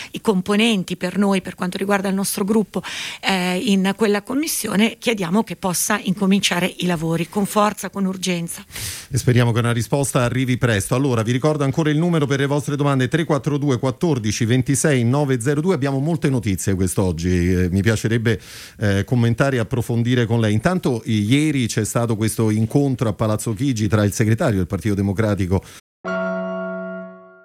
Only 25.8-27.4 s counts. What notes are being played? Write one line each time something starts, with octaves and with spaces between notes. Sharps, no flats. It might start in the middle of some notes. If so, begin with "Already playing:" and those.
F#3 E5 C#6 F6